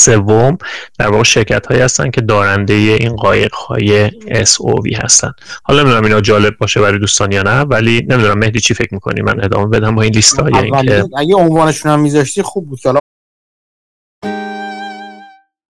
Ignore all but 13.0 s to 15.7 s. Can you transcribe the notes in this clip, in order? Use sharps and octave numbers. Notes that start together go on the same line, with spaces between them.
G#3 D#4 G4 G5